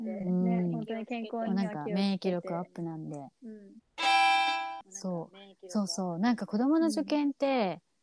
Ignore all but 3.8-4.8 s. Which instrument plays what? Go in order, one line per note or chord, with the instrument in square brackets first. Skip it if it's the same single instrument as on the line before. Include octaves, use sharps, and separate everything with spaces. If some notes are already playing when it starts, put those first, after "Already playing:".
[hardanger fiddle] E4 G5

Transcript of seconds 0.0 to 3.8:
うん。ね本当に健康になんか。免疫力アップなんで、うん。